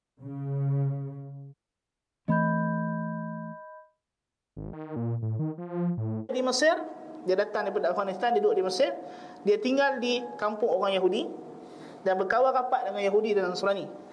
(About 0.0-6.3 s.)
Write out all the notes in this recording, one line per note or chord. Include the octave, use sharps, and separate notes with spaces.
C#3
E3 A3 C4 D#5 B5 G6
G#1
D#3
A#2
A2
D#3
F3
A2